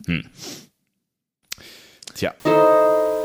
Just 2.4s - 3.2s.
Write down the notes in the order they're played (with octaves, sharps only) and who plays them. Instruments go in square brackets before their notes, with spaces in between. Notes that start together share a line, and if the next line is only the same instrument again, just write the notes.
[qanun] D#4 E4 A4 C5